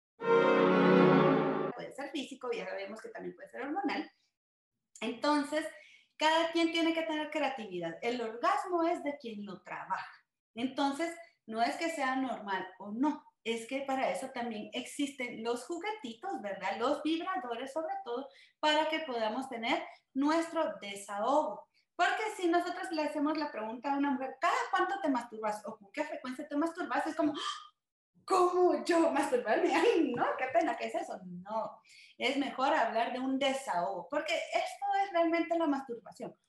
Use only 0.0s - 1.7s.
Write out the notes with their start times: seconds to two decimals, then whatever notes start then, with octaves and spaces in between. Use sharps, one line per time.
0.23 D#3 F#3 A3 C#4 A#4 C5
0.68 A4 B4
1.14 G4 A4